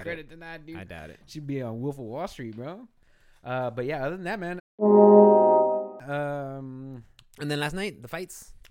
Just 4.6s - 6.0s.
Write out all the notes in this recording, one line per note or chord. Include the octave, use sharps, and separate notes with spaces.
B2 G3 G#3 C4 D#4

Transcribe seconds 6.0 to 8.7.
Um, And then last night, the fights.